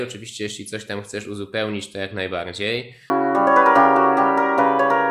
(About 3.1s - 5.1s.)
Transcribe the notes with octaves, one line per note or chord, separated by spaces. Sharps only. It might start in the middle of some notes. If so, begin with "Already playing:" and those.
Already playing: C#3 E4 F#4
G3
C#5
B4
A#4
C#3 G4
F#4
G3 G4
A#4
C#3 B4
C#5
A#4